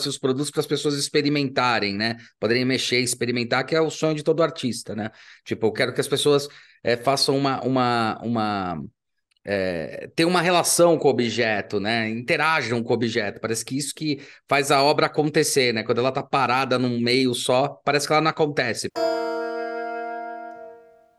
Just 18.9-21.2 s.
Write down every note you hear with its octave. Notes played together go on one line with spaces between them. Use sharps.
A#3 E4